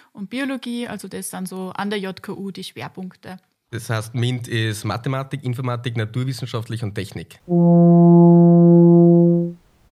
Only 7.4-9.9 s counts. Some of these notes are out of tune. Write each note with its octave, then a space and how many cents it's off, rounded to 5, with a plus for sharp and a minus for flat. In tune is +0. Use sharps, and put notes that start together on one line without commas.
F3 -35